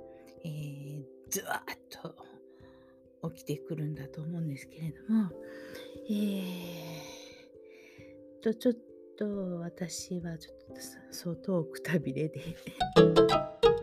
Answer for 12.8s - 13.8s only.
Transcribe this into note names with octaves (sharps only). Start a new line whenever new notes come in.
F#5
E3 D4 A4 C#5 D5
E4 A4 C5
D#4 E5 G5 B5
G#4 A#4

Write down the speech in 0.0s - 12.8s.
えー、ずわっと起きてくるんだと思うんですけれども、えー、と、ちょっと私はちょっと相当くたびれで